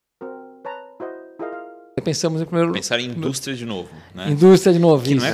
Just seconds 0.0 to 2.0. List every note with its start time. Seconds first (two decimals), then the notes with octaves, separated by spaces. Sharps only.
0.21 C4 F#4 A#4
0.65 B4 C#5 A5 A#5
1.00 E4 F#4 C5 D#5
1.40 E4 F4 G#4 A#4 D#5 F5
1.53 F5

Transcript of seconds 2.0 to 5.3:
Aí pensamos em primeiro Pensar em indústria de novo. Né? indústria de novo. Que não isso.